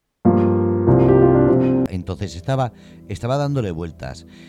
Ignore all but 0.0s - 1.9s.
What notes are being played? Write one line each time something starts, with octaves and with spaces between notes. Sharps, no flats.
G2 F3 A#3
C2 C3 F3
G4
F4
D4
C2 C3 F3 C4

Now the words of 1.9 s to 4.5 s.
Entonces estaba, estaba dándole vueltas